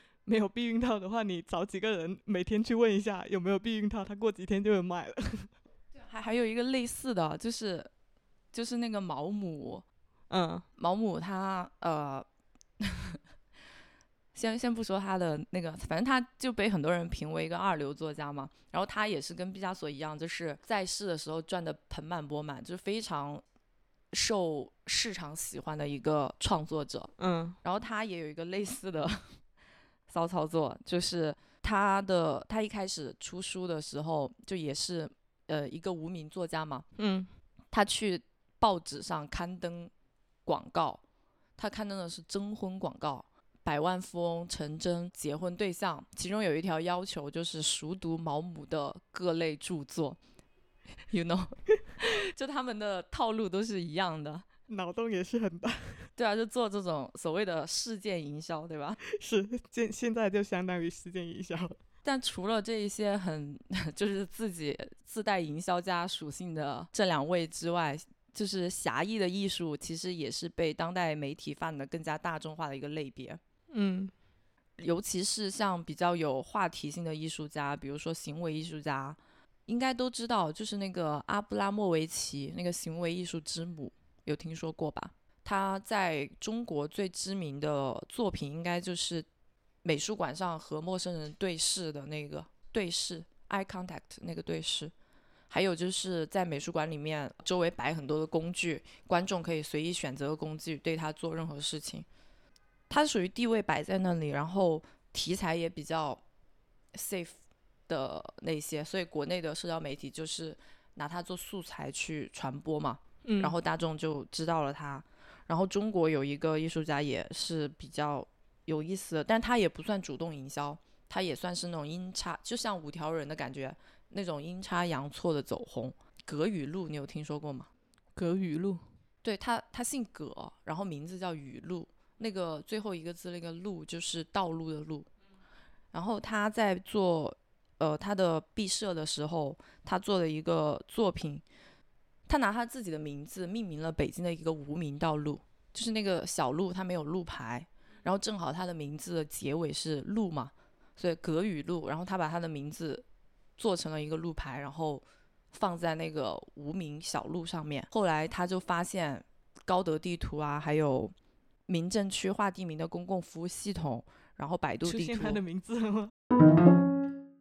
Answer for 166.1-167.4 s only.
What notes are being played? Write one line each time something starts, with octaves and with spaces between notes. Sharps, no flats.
B3
D#3
E3
F3
C#4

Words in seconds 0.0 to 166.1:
没有避孕套的话，你找几个人每天去问一下有没有避孕套，他过几天就会卖了。还还有一个类似的就是就是那个毛姆，嗯，毛姆他呃。先先不说他的那个，反正他就被很多人评为一个二流作家嘛。然后他也是跟毕加索一样，就是在世的时候赚的盆满钵满，就是非常受市场喜欢的一个创作者。嗯，然后他也有一个类似的骚操作，就是他的他一开始出书的时候，就也是呃一个无名作家嘛。嗯，他去报纸上刊登广告，他刊登的是征婚广告。百万富翁陈真结婚对象，其中有一条要求就是熟读毛姆的各类著作，you know，就他们的套路都是一样的，脑洞也是很大。对啊，就做这种所谓的事件营销，对吧？是现现在就相当于事件营销。但除了这一些很就是自己自带营销家属性的这两位之外，就是狭义的艺术，其实也是被当代媒体放的更加大众化的一个类别。嗯，尤其是像比较有话题性的艺术家，比如说行为艺术家，应该都知道，就是那个阿布拉莫维奇，那个行为艺术之母，有听说过吧？他在中国最知名的作品，应该就是 美术馆上和陌生人对视的那个对视 （eye contact） 那个对视，还有就是在美术馆里面周围摆很多的工具，观众可以随意选择工具对他做任何事情。它属于地位摆在那里，然后题材也比较 safe 的那些，所以国内的社交媒体就是拿它做素材去传播嘛，嗯，然后大众就知道了它。然后中国有一个艺术家也是比较有意思的，但他也不算主动营销，他也算是那种阴差，就像五条人的感觉，那种阴差阳错的走红。葛雨露，你有听说过吗？葛雨露，对他，他姓葛，然后名字叫雨露。那个最后一个字那个露就是道路的路，然后他在做呃他的毕设的时候，他做的一个作品，他拿他自己的名字命名了北京的一个无名道路，就是那个小路它没有路牌，然后正好他的名字的结尾是路嘛，所以葛雨露，然后他把他的名字做成了一个路牌，然后放在那个无名小路上面。后来他就发现高德地图啊，还有。民政区划地名的公共服务系统，然后百度地图，他的名字吗？